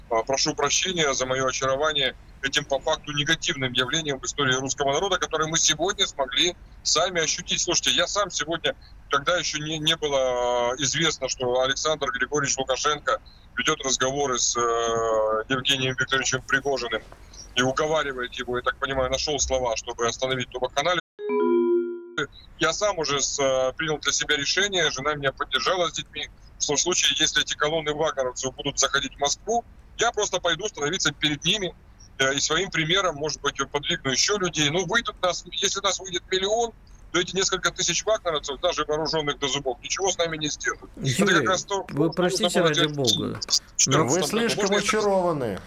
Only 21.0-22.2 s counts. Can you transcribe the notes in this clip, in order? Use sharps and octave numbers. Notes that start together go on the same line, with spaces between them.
G#4
B3
F4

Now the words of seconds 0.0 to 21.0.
прошу прощения за мое очарование этим по факту негативным явлением в истории русского народа, которое мы сегодня смогли сами ощутить. Слушайте, я сам сегодня, когда еще не, не было а, известно, что Александр Григорьевич Лукашенко ведет разговоры с э, Евгением Викторовичем Пригожиным и уговаривает его, я так понимаю, нашел слова, чтобы остановить ту.